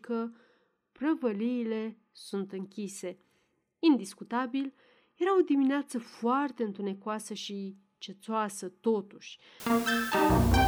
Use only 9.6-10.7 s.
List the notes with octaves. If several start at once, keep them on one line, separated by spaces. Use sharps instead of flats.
A#3 F5
E6 G6 A6
G3 D#4 A5
B1 F#2 A#3
C2 G5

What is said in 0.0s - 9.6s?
că prăvăliile sunt închise. Indiscutabil, era o dimineață foarte întunecoasă și cețoasă totuși,